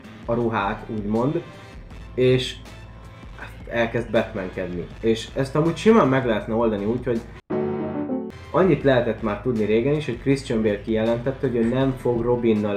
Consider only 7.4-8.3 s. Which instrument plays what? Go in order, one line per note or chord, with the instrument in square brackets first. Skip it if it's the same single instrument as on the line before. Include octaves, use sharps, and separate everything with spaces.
[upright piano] G1 F#2 F#3 A3 [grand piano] D#4
[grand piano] D#4
D4
[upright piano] F#3 A3 [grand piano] C4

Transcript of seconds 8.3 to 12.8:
annyit lehetett már tudni régen is, hogy Christian Bale kijelentette, hogy ő nem fog Robinnal